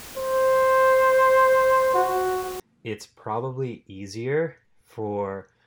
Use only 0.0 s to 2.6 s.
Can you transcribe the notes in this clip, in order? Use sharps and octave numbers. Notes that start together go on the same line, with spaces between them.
C5
F#4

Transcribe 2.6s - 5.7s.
it's probably easier for